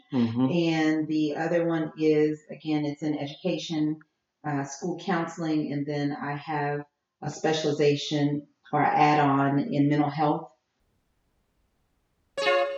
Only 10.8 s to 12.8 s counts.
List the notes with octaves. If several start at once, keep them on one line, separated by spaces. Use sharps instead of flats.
F4 G#4 C#5